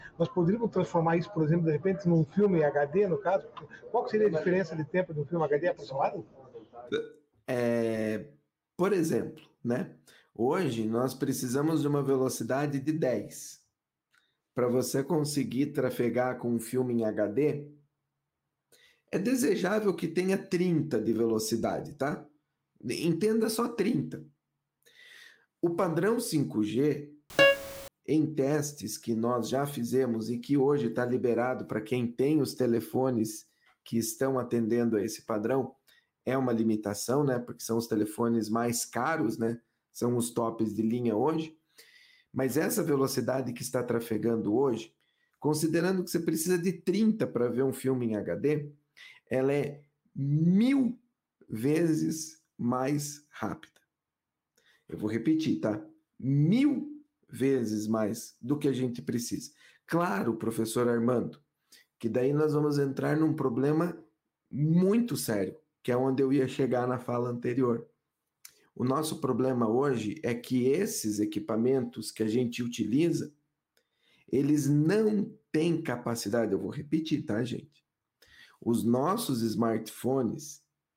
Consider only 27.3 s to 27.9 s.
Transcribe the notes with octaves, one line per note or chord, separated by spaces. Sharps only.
C#5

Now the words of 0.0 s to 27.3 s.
Nós poderíamos transformar isso, por exemplo, de repente, num filme HD, no caso? Qual seria a diferença de tempo de um filme HD aproximado? É, por exemplo, né? Hoje nós precisamos de uma velocidade de 10. Para você conseguir trafegar com um filme em HD, é desejável que tenha 30 de velocidade, tá? Entenda só 30. O padrão 5G,